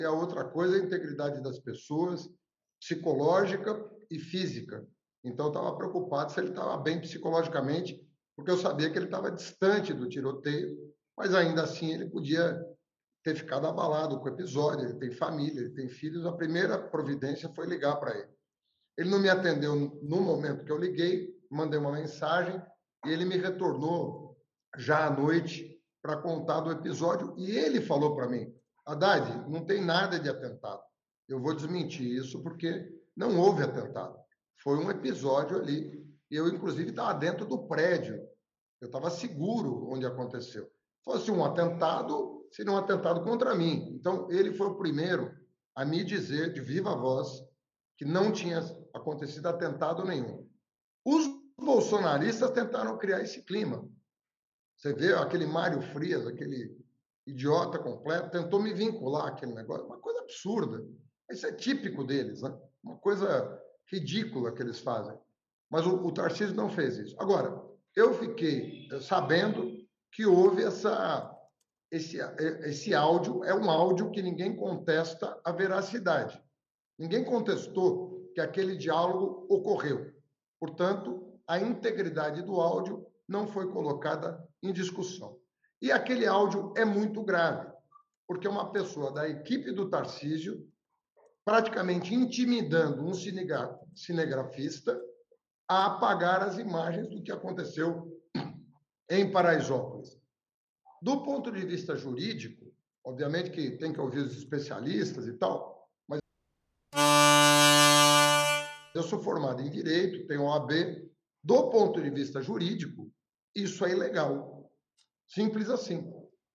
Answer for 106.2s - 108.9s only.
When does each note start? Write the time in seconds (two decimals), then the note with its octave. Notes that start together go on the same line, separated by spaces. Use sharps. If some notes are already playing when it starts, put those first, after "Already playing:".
106.95 D3 D4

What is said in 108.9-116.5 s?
eu sou formado em direito, tenho OAB. Do ponto de vista jurídico, isso é ilegal. Simples assim.